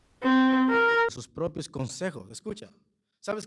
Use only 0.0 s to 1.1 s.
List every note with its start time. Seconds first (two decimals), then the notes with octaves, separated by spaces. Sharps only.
0.23 C4
0.70 A#4